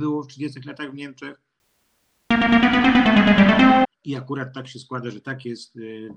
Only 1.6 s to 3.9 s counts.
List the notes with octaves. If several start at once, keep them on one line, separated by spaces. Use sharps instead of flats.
A#3
A#3
A#3
B3
B3
C4
B3
A3
G#3
G#3
G3
A3
C4